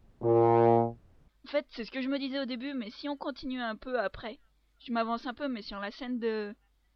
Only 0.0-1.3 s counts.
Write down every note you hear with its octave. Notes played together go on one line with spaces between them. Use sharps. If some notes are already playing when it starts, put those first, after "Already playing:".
A#2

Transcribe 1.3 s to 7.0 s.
en fait c'est ce que je me disais au début, mais si on continue un peu après, je m'avance un peu, mais sur la scène de